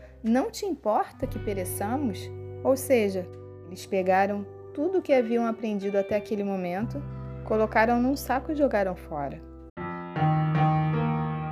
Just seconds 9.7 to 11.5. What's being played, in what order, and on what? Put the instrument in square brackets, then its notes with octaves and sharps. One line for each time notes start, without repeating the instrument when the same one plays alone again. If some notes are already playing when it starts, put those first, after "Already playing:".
[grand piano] F2
D#3
D#3
A#3